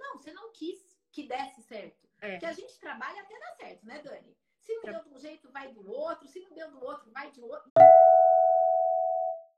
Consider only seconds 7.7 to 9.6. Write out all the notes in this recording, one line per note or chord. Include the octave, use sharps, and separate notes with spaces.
E5 F#5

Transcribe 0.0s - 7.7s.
Não, você não quis que desse certo. É. Porque a gente trabalha até dar certo, né, Dani? Se não deu de um jeito, vai do outro. Se não deu do outro, vai de outro.